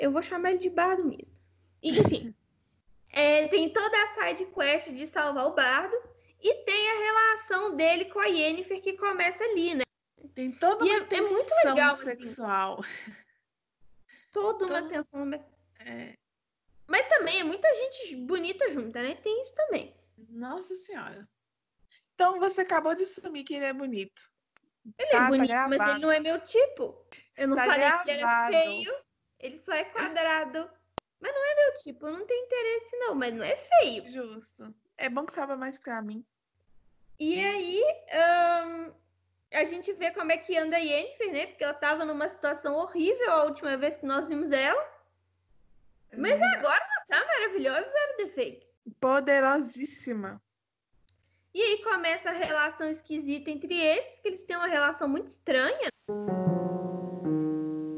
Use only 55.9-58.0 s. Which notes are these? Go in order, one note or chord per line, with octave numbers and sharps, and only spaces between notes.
G#3
F#3
F3
D#3